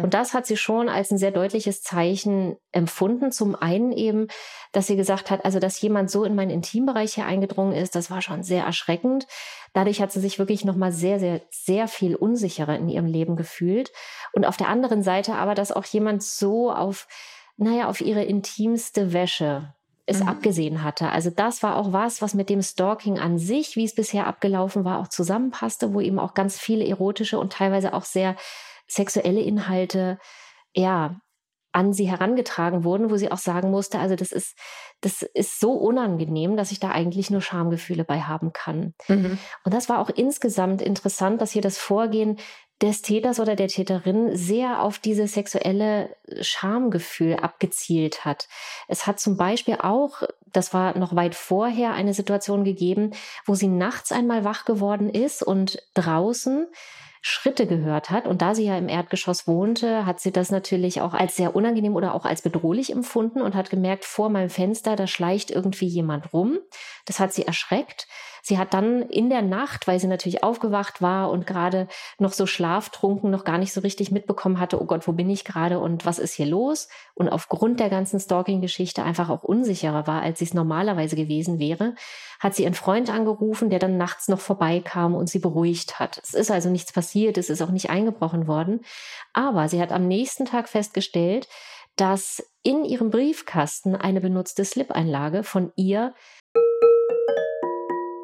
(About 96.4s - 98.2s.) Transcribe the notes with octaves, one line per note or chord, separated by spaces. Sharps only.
A#4
A#4
B4
C#5
D#5
F4
F4